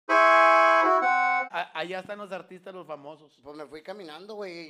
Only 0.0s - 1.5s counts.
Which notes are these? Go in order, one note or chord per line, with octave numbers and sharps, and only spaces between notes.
E4 G#4 C5 G#5 B5 C#6
E4 F#4
C4 F#5